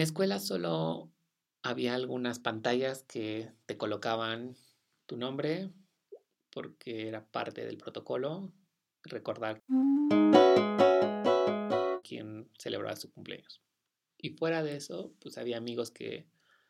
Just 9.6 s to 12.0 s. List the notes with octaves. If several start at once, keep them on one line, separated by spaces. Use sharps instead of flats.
C4
C#4
D4
G#3 D#4
C#4 F#4 B4 E5
G#3
C#4 F#4 B4 E5
G#3
C#4 F#4 B4 E5
G#3
C#4 F#4 B4 E5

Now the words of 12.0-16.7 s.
quién celebraba su cumpleaños. Y fuera de eso, pues había amigos que